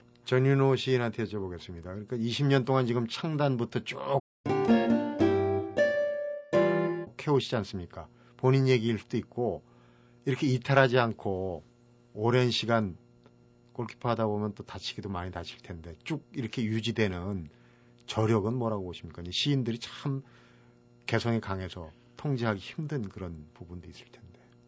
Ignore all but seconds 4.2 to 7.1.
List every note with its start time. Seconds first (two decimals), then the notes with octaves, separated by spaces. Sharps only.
4.46 D3 G4
4.68 A#3 F4 C#5
4.90 D4
5.19 G2 E4 G4
5.77 C#5 D5
6.53 E3 G3 F4 D5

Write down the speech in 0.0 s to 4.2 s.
전윤호 시인한테 여쭤보겠습니다. 그러니까 20년 동안 지금 창단부터 쭉